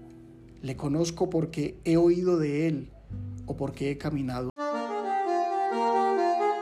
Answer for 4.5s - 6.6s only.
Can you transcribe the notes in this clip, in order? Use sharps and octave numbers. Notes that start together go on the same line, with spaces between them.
D4 D5
A#3 A#4
G#4
G4
F4
G4
A#3 A#4
G4
F4
G#4